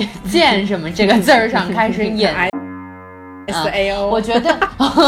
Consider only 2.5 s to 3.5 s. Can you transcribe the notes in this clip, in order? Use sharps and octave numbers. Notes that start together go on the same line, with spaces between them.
F#2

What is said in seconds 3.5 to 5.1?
SAO 我觉得